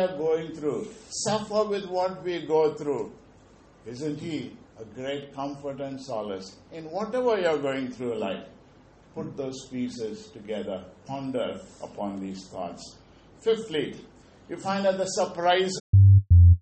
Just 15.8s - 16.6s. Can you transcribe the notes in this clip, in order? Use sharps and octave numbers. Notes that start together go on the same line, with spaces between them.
G2
F2